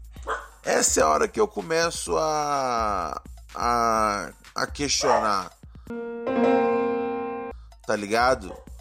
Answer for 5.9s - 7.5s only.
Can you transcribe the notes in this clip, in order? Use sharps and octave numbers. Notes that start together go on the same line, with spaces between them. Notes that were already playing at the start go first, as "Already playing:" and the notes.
Already playing: A#3
C4
A#3
C4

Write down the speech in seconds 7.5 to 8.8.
tá ligado?